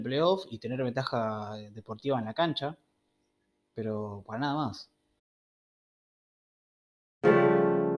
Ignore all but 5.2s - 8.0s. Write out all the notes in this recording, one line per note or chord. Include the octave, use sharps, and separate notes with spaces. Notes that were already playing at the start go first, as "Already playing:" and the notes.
C#3 F3 G3 A3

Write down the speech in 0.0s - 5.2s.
playoff y tener ventaja deportiva en la cancha, pero para nada más